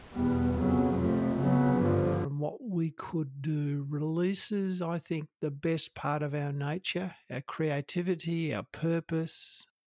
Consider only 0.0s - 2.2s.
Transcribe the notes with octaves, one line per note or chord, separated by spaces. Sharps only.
E2 B2 G3 B3
F2 C#3 F#3 B3
F2 C3 F3 A3
C#3 F#3 B3
G2 D3 F3